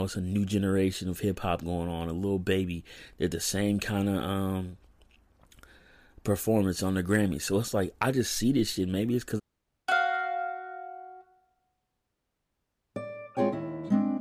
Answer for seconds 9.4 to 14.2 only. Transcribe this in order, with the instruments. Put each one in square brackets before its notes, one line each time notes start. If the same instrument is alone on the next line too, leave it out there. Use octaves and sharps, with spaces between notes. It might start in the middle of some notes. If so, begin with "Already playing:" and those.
[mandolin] F#4 F5
[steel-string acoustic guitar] D5
G#3 C4 F4 G#4 C#5 G5
D#2 E4
G#3 C4 D4